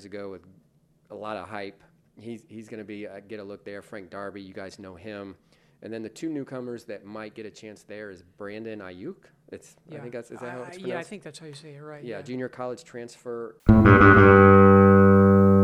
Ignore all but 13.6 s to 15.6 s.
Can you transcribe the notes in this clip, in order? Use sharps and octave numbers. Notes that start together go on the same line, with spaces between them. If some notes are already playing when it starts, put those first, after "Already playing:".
A2
G2
G2
G2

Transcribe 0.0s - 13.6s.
ago with a lot of hype. He's he's going to be uh, get a look there. Frank Darby, you guys know him. And then the two newcomers that might get a chance there is Brandon Aiyuk. It's yeah. I think that's is that how it's pronounced? yeah, I think that's how you say it, right? Yeah, yeah. junior college transfer.